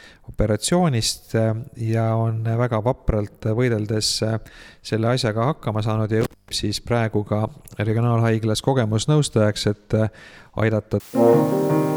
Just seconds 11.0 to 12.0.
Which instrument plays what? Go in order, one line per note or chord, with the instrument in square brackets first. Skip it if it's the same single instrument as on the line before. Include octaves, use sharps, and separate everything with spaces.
[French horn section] A#2 [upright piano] C4
[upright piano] D#3
G3
D#3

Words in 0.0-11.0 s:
operatsioonist ja on väga vapralt võideldes selle asjaga hakkama saanud ja siis praegu ka regionaalhaiglas kogemusnõustajaks, et aidata